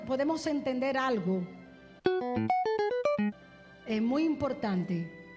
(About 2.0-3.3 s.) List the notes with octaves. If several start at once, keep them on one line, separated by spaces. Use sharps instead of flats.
F#4
B3
A2
F#5
A4
G#4
B4
D5
G#3